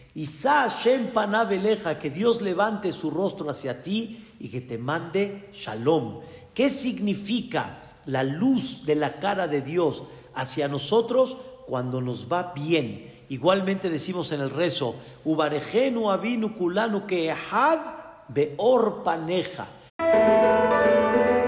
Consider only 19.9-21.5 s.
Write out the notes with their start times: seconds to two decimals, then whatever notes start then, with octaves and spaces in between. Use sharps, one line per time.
19.99 E4
20.13 A3
20.27 A3
20.42 B4
20.56 B4
20.71 D5
20.85 A3
20.99 D5
21.13 B3
21.28 B3